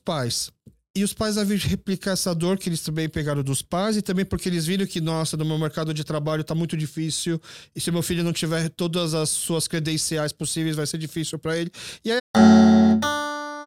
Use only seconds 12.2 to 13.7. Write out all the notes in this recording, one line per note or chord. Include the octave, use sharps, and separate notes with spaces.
F#2 A2
D4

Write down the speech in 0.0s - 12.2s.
pais. E os pais devem replicar essa dor que eles também pegaram dos pais e também porque eles viram que, nossa, no meu mercado de trabalho tá muito difícil e se meu filho não tiver todas as suas credenciais possíveis vai ser difícil para ele. E aí